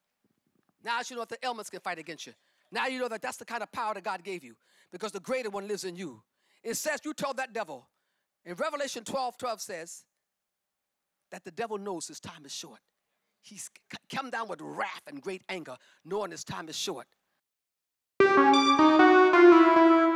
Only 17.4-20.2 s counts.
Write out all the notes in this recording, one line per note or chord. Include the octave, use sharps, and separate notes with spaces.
G4
C#4
D6
D#4
F#4
F4
E4
E4